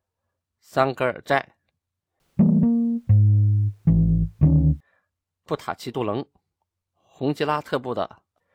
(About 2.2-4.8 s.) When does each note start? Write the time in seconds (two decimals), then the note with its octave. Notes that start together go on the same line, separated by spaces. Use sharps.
2.39 E3 G3 A3 A#3
2.63 A#3
3.09 G#2
3.87 G#1 E3
4.41 D2 D#3 C4 C#4